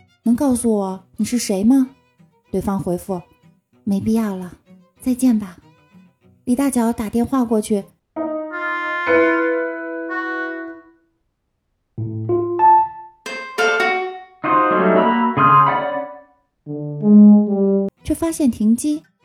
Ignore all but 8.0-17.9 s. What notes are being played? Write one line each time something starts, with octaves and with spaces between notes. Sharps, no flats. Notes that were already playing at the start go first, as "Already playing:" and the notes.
D#4
F4
E4 B4 C#7
F#4
A2
F4
A5
C5
A4 C5 D5 F5
F#4
D#4 F4 F#4 C5
F#3 G3 A3 C#4 D#4
A#3 F#4 A#5 B5 E6
C#3 G#4 C6 F6 G6
C#4 D5 F#5 B5
D3
G#3
G3